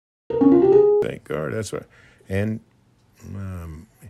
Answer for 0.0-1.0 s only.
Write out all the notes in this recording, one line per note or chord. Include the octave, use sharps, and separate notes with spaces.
A#4
C#4
F4
G4
G#4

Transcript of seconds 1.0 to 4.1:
eight guard. That's what, and um,